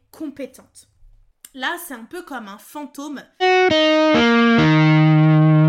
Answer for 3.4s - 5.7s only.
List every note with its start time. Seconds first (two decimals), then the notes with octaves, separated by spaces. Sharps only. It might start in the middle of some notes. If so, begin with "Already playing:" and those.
Already playing: F#4
3.71 D#4
4.14 A#3
4.58 D#3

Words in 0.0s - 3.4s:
compétente. Là, c'est un peu comme un fantôme